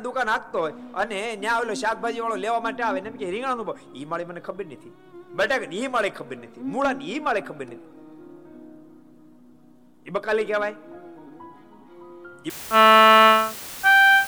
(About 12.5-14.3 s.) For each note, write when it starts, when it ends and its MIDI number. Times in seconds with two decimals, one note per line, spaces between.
12.73 13.48 57
13.85 14.20 79